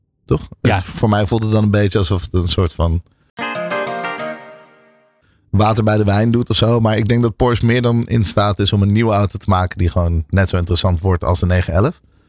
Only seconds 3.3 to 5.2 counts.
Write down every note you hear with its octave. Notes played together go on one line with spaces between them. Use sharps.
A#3 D4 G#4 C5
F3 G#3
G3 A#3 D4 G#4 C5
F3 A#3
D4 G4 A#4
D#3 A#3